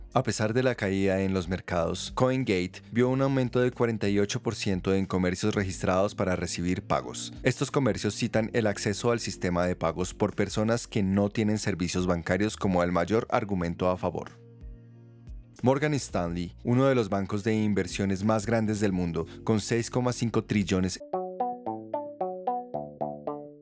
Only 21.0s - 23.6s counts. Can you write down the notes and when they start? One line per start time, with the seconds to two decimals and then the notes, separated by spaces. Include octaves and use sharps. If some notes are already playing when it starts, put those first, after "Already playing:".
Already playing: D4
21.13 F#3
21.40 B3
21.66 A2
21.94 D4
22.21 F#3
22.47 B3
22.74 D2
23.01 D2
23.27 D3